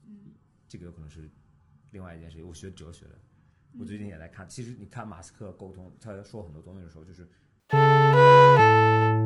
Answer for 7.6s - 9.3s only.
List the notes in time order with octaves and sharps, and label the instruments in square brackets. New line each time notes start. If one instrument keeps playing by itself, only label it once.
[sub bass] C#3 [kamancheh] A4
[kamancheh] B4
[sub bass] A2 [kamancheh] A4